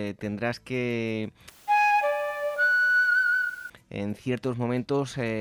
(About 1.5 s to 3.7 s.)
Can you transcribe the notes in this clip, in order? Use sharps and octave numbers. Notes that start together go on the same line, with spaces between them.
G#5
D5
F#6